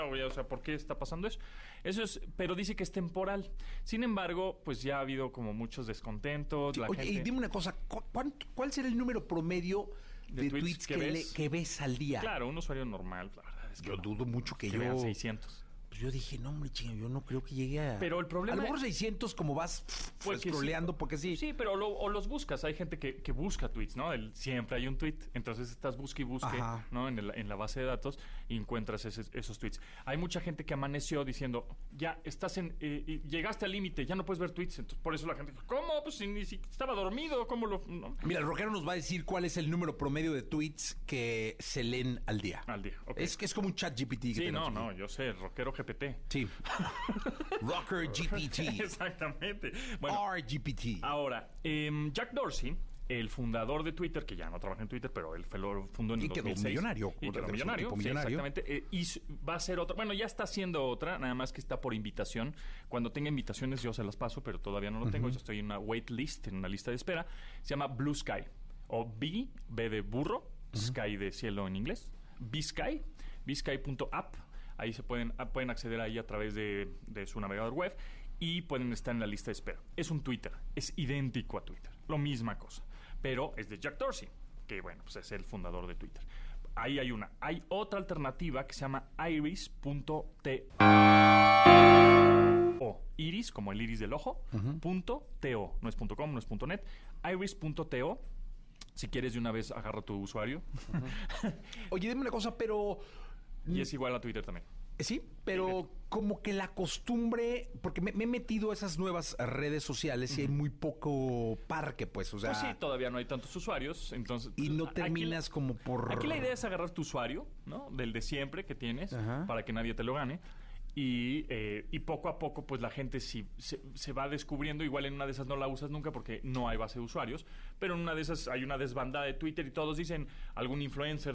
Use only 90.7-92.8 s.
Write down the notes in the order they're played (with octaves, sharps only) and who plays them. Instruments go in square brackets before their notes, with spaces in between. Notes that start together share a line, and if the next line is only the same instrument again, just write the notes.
[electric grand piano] G#2 [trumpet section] D5 E5 C#6 [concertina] G5
[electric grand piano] G#1 [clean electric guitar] F4